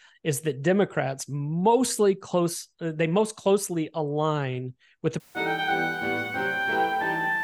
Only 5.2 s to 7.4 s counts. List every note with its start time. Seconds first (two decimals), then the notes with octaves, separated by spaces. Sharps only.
5.35 E3 G3 D#4 A4 F#5
5.46 G5
5.58 G5
5.68 E3 G3 B3 F#5
6.01 A2 G3 B3
6.34 C3 F#3 C4 G5
6.67 F#3 A3 E4 G4 B4
7.01 E3 G3 D#4 G4 A5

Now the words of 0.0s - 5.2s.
is that Democrats mostly close uh, they most closely align with the